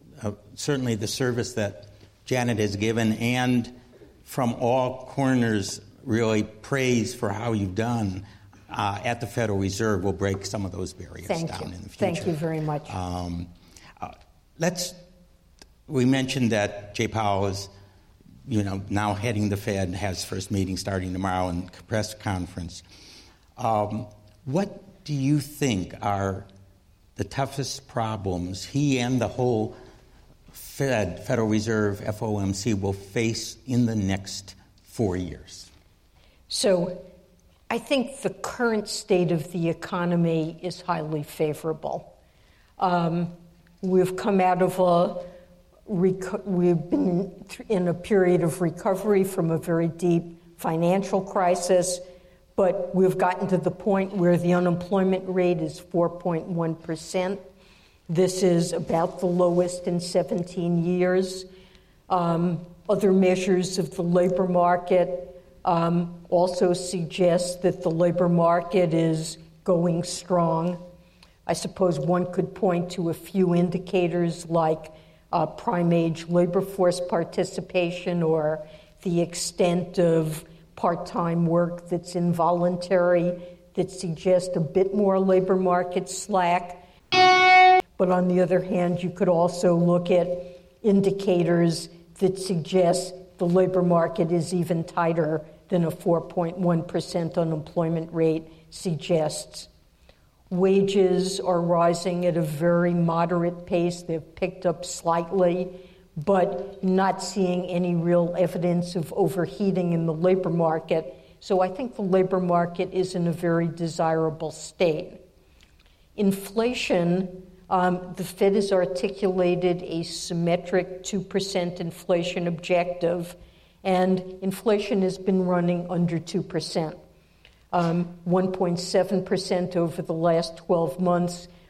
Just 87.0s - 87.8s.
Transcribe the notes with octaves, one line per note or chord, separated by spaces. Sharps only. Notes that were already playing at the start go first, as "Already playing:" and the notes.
F#4